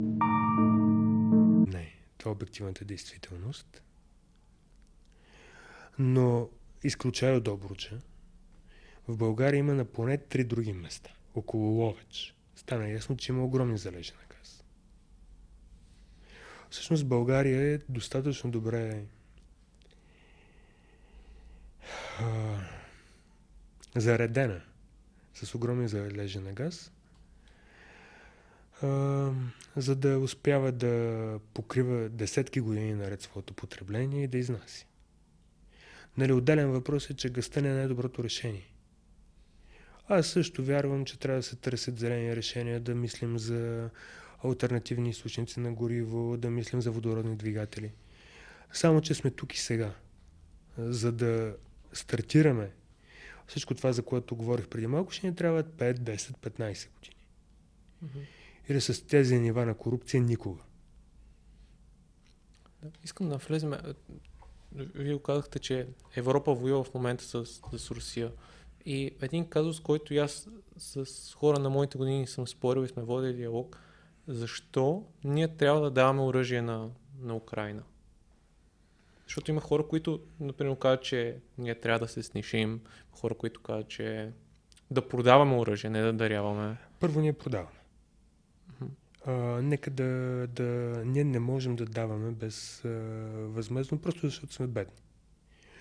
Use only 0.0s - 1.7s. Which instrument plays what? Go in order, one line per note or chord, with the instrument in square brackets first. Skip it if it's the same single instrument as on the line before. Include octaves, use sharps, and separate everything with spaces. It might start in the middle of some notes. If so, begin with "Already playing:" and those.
Already playing: [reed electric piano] A2 A3 D#4
A#5 D6
A2 A3 D#4
F3 A3 D#4